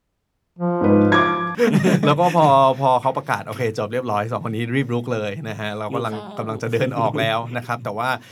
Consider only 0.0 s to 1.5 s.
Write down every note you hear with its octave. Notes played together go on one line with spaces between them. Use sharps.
F3
G#2 B4
D6 G#6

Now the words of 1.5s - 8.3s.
แล้วก็พอพอเขาประกาศโอเคจบเรียบร้อยสองคนนี้รีบลุกเลยนะฮะเรากำลังกำลังจะเดินออกแล้วนะครับ แต่ว่า